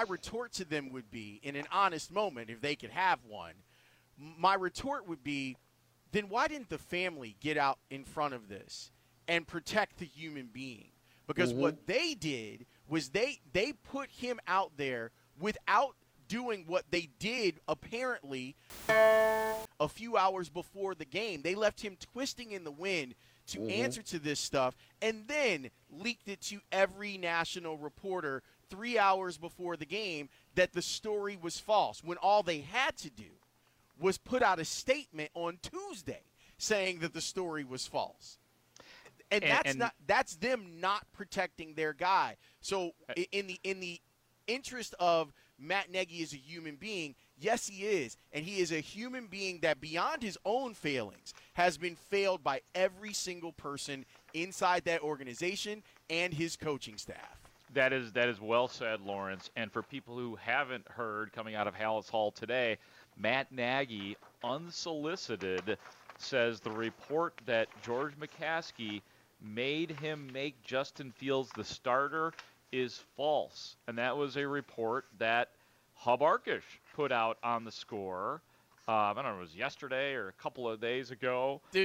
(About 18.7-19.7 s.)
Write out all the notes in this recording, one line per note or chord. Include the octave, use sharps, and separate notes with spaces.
A3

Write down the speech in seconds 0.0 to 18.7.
retort to them would be, in an honest moment, if they could have one, my retort would be, then why didn't the family get out in front of this and protect the human being? Because mm-hmm. what they did was they they put him out there without doing what they did apparently